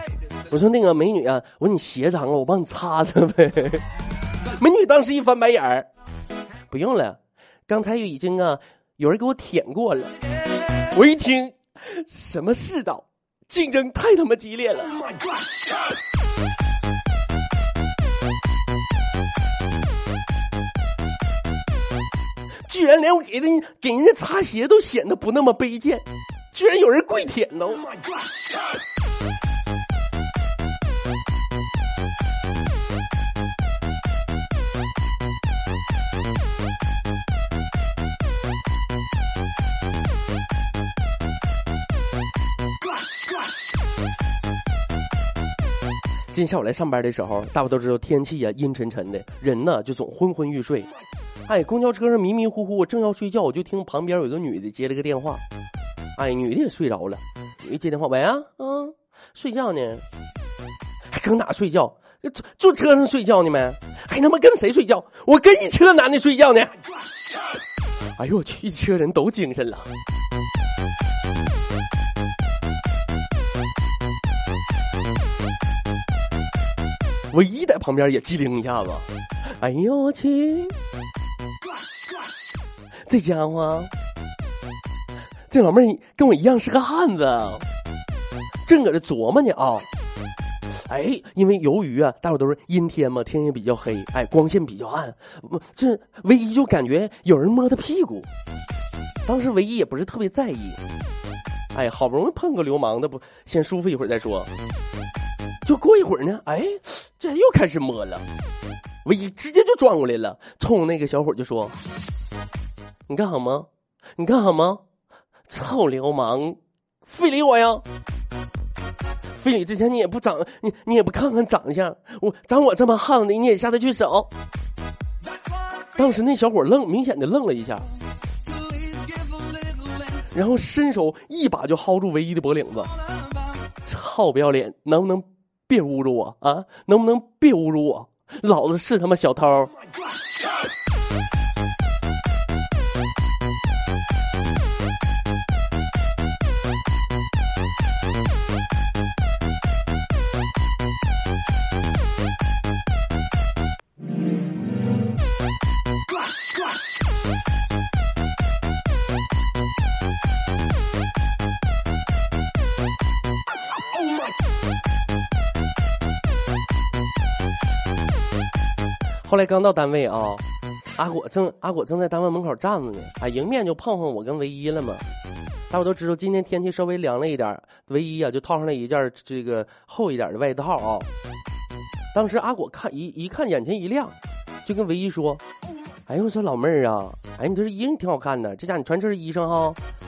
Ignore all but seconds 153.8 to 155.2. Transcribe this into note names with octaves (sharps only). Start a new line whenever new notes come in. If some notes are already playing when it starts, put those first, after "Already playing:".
D3 F3 G3 A3 A#3 D#4
G#2 B2 G3 A3 B3 A#4